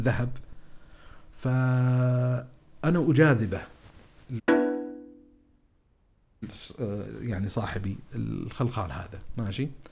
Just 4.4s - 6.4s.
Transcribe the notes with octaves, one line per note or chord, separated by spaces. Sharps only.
B3 D4 E4 B4 G#6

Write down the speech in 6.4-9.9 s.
يعني صاحبي الخلخال هذا ماشي